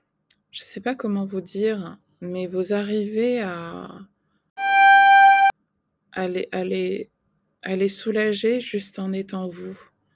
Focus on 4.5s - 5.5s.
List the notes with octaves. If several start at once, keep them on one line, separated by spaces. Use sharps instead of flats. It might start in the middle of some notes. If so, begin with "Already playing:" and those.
G5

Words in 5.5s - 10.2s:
à les, à les elle est soulagée juste en étant vous,